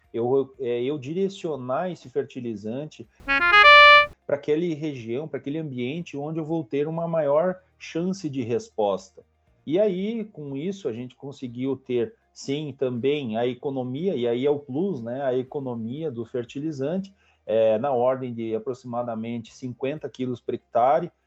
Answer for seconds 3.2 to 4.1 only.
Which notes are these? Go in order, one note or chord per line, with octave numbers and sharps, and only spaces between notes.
C#4
F4
G#4
D5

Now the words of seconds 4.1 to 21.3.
para aquela região, para aquele ambiente onde eu vou ter uma maior chance de resposta. E aí, com isso, a gente conseguiu ter, sim, também a economia, e aí é o plus, né? A economia do fertilizante, é, na ordem de aproximadamente 50 quilos por hectare,